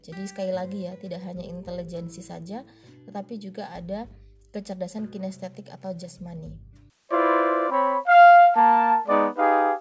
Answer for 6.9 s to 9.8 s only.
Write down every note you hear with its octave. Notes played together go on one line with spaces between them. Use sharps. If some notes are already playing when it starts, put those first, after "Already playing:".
E4 F4 B4 C5 D5
C4 C#5 B5
F5
A#3 A#4 A5
G#3 B3 D#4 D5
D#4 G4 G#4 B4 F5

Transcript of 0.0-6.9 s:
Jadi sekali lagi ya, tidak hanya intelijensi saja, tetapi juga ada kecerdasan kinestetik atau jasmani.